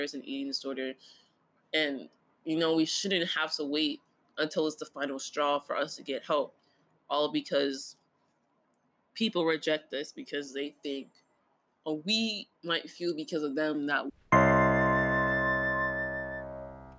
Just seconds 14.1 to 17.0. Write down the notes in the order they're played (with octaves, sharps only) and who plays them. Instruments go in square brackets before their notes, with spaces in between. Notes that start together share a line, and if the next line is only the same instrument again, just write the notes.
[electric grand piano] C2 [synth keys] C#5 D#5 [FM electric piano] C6 [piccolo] A6